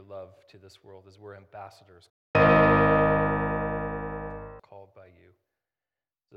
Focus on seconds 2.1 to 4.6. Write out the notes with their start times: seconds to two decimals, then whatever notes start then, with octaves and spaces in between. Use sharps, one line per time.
2.35 G#1 A#4 D#5 D#7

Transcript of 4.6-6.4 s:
called by you. So,